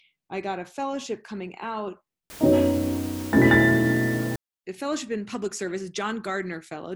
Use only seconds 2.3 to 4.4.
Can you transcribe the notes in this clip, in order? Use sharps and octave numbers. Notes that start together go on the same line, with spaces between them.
F#2 F#3 B3 D#4
B2 F#3 A3 E4 A6
B6
A6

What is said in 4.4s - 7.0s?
a fellowship in public service John Gardner Fellow.